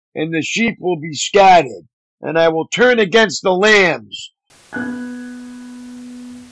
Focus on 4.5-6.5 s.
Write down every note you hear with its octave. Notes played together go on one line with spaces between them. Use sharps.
B3 F#6 G#6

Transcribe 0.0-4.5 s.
and the sheep will be scattered and I will turn against the lambs.